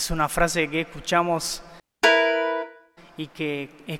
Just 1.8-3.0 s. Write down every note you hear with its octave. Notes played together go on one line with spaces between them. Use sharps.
E4 A#4 B4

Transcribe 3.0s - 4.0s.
y que es